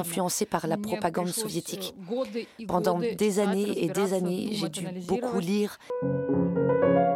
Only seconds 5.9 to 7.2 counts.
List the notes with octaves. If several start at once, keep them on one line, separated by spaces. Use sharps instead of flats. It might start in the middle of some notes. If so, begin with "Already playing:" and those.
Already playing: B4
F#1
F2 C#3
F#1 A#4
B4
F2 C#3 C#5
F5